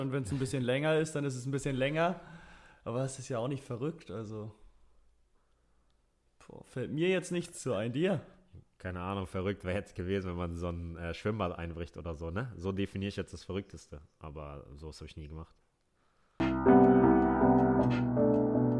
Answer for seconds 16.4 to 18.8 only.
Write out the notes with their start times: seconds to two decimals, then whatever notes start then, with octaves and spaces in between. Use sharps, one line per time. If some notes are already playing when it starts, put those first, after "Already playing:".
Already playing: C2
16.66 C3 G3 B3
17.03 C2
17.41 C3 G3 B3
17.79 B2
18.17 A3 D4
18.55 B2